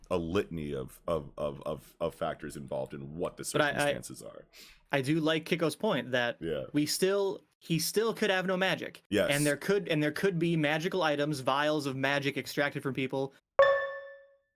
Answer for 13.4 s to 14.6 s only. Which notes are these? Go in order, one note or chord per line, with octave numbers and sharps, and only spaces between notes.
C#5 A6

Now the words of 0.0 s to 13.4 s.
a litany of of, of of of factors involved in what the But I- I- circumstances are I do like Kiko's point that Yeah. we still he still could have no magic. Yes. And there could and there could be magical items, vials of magic extracted from people